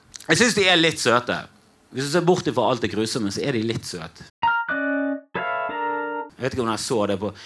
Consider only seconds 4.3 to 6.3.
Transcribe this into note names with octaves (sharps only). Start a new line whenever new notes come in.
A#5 F6
C#4 D5 D#5 D6 F#6
A4 B4 C#5 E5 F5
D4 A4 A#4 A#5